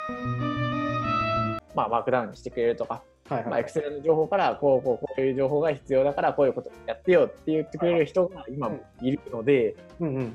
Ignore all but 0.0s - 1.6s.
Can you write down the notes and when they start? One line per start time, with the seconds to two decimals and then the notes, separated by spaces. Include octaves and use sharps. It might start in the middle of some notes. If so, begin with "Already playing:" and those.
Already playing: D#5
0.09 B3
0.25 B2
0.40 D4 D5
0.56 B2
0.72 D4 D#5
0.89 B2
1.04 A2 E5
1.21 A2
1.37 A2